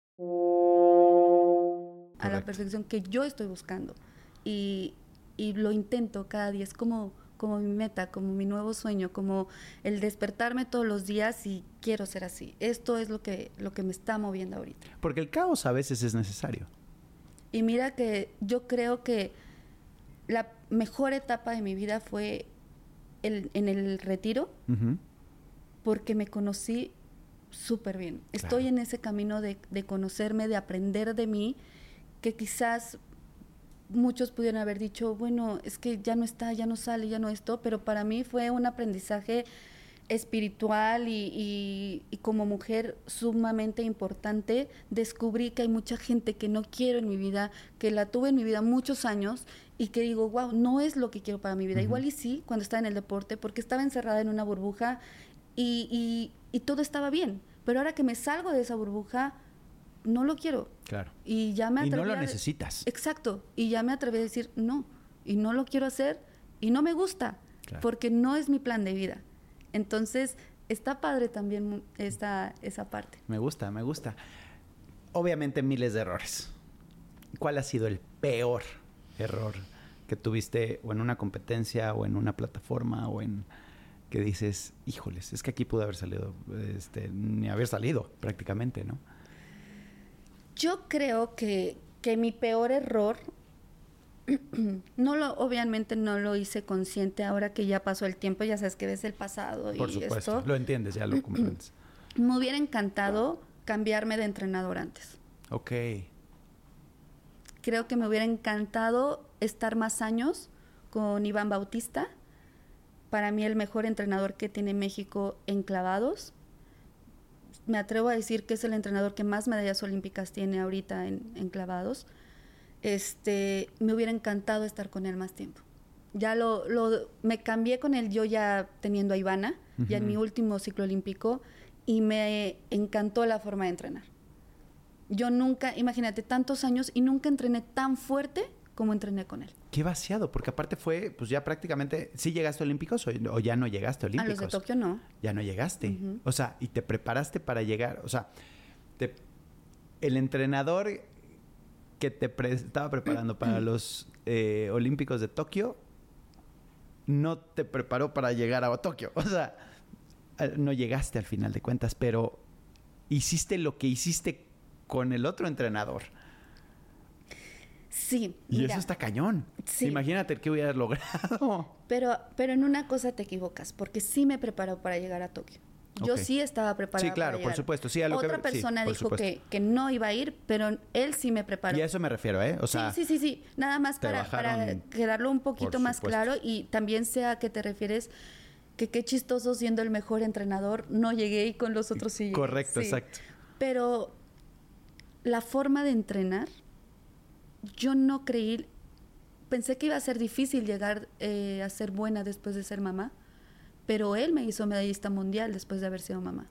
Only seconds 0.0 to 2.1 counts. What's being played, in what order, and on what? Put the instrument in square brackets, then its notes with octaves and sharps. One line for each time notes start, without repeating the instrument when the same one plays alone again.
[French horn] F3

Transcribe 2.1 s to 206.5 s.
a la perfección que yo estoy buscando. Y, y lo intento cada día, es como como mi meta, como mi nuevo sueño, como el despertarme todos los días y quiero ser así. Esto es lo que, lo que me está moviendo ahorita. Porque el caos a veces es necesario. Y mira que yo creo que la mejor etapa de mi vida fue el, en el retiro, porque me conocí súper bien. Estoy en ese camino de, de conocerme, de aprender de mí, que quizás muchos pudieron haber dicho, bueno, es que ya no está, ya no sale, ya no esto, pero para mí fue un aprendizaje espiritual y, como mujer sumamente importante. Descubrí que hay mucha gente que no quiero en mi vida, que la tuve en mi vida muchos años y que digo, wow, no es lo que quiero para mi vida. Igual y sí, cuando estaba en el deporte, porque estaba encerrada en una burbuja y, y todo estaba bien. Pero ahora que me salgo de esa burbuja, no lo quiero. Claro. Y ya me atreví. Y no lo necesitas. Exacto. Y ya me atreví a decir no. Y no lo quiero hacer. Y no me gusta. Porque no es mi plan de vida. Entonces, está padre también esta, esa parte. Me gusta, me gusta. Obviamente, miles de errores. ¿Cuál ha sido el peor error que tuviste o en una competencia o en una plataforma o en que dices, híjoles, es que aquí pudo haber salido, este, ni haber salido prácticamente, ¿no? Yo creo que, mi peor error, no lo, obviamente no lo hice consciente ahora que ya pasó el tiempo, ya sabes que ves el pasado Por supuesto, lo entiendes, ya lo comprendes. Me hubiera encantado cambiarme de entrenador antes. Ok. Creo que me hubiera encantado estar más años con Iván Bautista. Para mí el mejor entrenador que tiene México en clavados me atrevo a decir que es el entrenador que más medallas olímpicas tiene ahorita en, clavados. Este, me hubiera encantado estar con él más tiempo. Ya lo, lo me cambié con él yo ya teniendo a Ivana, ya en mi último ciclo olímpico, y me encantó la forma de entrenar. Yo nunca, imagínate, tantos años y nunca entrené tan fuerte como entrené con él. Qué vaciado, porque aparte fue, pues ya prácticamente, ¿sí llegaste a Olímpicos o, ya no llegaste a Olímpicos? A los de Tokio no. Ya no llegaste. O sea, y te preparaste para llegar, o sea, el entrenador que te estaba preparando para los eh, Olímpicos de Tokio no te preparó para llegar a Tokio. O sea, no llegaste al final de cuentas, pero hiciste lo que hiciste con el otro entrenador. Sí. Y eso está cañón. Sí. Imagínate qué hubieras logrado. Pero, pero en una cosa te equivocas, porque sí me preparó para llegar a Tokio. Yo sí estaba preparada. Sí, claro, por supuesto. Sí, Otra persona dijo que, que, no iba a ir, pero él sí me preparó. Y a eso me refiero, ¿eh? O sea, sí, sí, sí, sí. Nada más para, para quedarlo un poquito más claro y también sea a qué te refieres que qué chistoso siendo el mejor entrenador no llegué y con los otros sí. Correcto, exacto. Pero la forma de entrenar yo no creí, pensé que iba a ser difícil llegar eh, a ser buena después de ser mamá, pero él me hizo medallista mundial después de haber sido mamá.